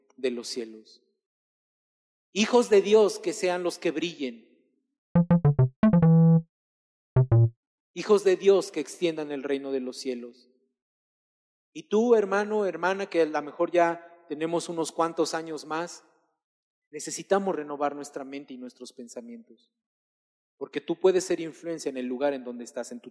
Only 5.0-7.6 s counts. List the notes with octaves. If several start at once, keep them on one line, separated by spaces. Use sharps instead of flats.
F3
F3
D3
C3
A3
F3
E3
C3
A#2